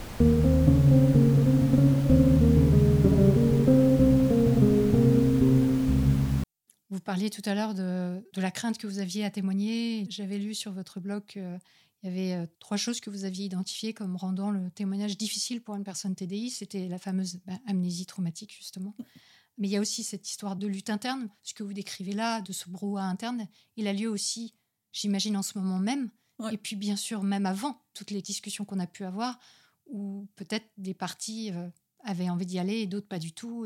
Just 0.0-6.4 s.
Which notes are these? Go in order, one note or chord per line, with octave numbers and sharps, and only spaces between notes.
D#2 A#3
C4
C#3 C#4
C4
C#3 A#3
A#3
C4
C#3
C4
C#4
D#2 C4
A#3
C#3
G#3
C#3 G3
G#3
G3
A#3
C#3
C4
C2 C4
A#3
C3
A#3
G#3
C3 A#3
C3
C#2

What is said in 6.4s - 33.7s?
Vous parliez tout à l'heure de, de la crainte que vous aviez à témoigner. J'avais lu sur votre blog qu'il y avait euh, trois choses que vous aviez identifiées comme rendant le témoignage difficile pour une personne TDI. C'était la fameuse bah, amnésie traumatique, justement. Mais il y a aussi cette histoire de lutte interne. Ce que vous décrivez là, de ce brouhaha interne, il a lieu aussi, j'imagine, en ce moment même. Ouais. Et puis, bien sûr, même avant toutes les discussions qu'on a pu avoir, où peut-être des parties euh, avaient envie d'y aller et d'autres pas du tout.